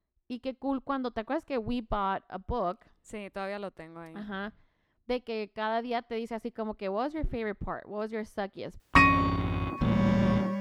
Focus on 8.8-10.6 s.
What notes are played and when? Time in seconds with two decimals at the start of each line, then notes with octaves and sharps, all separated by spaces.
8.95 G#1 F2 C#4 C#6 A#6 D#7
9.81 D1 A1 A#2 G3 C#5